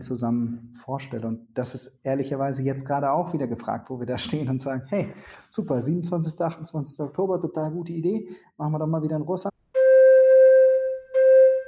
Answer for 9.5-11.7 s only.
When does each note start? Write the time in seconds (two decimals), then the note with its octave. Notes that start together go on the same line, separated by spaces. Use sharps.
9.75 C5
11.14 C5